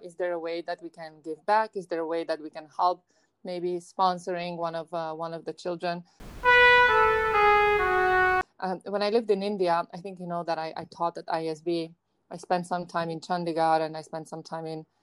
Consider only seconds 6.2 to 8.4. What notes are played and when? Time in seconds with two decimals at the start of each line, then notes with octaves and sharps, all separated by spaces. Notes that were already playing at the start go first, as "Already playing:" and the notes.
6.45 B4
6.89 A4
7.34 G#4
7.79 F#4